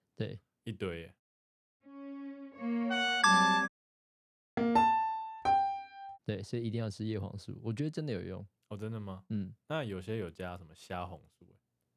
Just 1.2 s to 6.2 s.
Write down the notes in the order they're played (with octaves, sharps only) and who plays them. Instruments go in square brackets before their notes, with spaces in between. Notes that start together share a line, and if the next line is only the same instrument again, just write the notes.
[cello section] C#4
A#3 C#5
[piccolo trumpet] F#5
[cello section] F#3 G3 C4 [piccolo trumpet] A5 [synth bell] D6 G#6
[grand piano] A#3
A5
G5